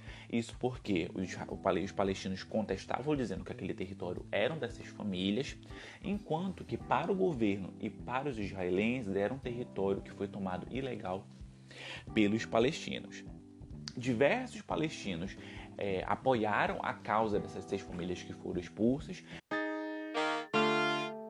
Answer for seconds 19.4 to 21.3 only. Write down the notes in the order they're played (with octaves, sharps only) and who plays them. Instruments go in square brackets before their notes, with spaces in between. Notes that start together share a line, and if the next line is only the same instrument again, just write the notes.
[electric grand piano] D#4 A6 [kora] G#4
[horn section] D#3 A#3
[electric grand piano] D3 [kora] A3 G4 [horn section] F4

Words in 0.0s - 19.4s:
Isso porque os, os palestinos contestavam dizendo que aquele território eram dessas famílias, enquanto que para o governo e para os israelenses era um território que foi tomado ilegal pelos palestinos. Diversos palestinos é, apoiaram a causa dessas seis famílias que foram expulsas